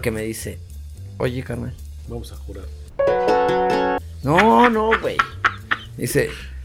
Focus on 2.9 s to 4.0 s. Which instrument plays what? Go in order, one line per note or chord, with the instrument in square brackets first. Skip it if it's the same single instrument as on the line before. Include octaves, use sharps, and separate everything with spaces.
[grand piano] C#5
[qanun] F#3 [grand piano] B4
[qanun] C#4 F#4 A4 [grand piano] B4
[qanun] F#3
C#4 F#4 A4